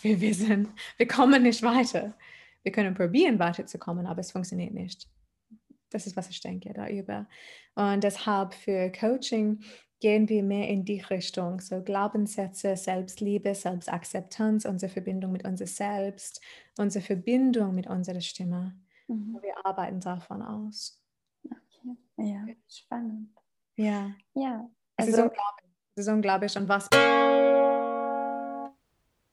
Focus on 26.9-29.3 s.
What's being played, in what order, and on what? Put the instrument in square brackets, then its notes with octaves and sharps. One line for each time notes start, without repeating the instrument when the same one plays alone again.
[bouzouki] A#3 C#4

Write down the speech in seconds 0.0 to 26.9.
wir wissen. Wir kommen nicht weiter. Wir können probieren, weiterzukommen, aber es funktioniert nicht. Das ist, was ich denke darüber. Und deshalb für Coaching gehen wir mehr in die Richtung. So Glaubenssätze, Selbstliebe, Selbstakzeptanz, unsere Verbindung mit uns selbst, unsere Verbindung mit unserer Stimme. Mhm. Wir arbeiten davon aus. Okay. Ja, spannend. Ja. Ja. Also, es, ist also unglaublich. es ist unglaublich. Und was